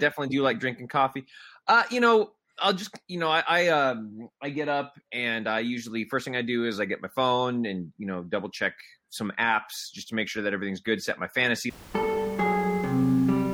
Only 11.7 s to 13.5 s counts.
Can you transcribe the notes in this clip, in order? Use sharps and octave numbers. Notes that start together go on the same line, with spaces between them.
G2 A4
F#3 G#4
C3
G3